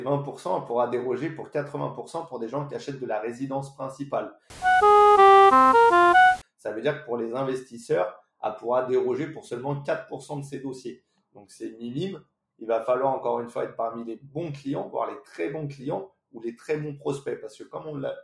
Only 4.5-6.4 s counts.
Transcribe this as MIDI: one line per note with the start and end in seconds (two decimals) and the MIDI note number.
4.64 4.81 78
4.82 5.16 68
5.17 5.51 67
5.51 5.69 60
5.73 5.88 70
5.91 6.13 65
6.14 6.30 78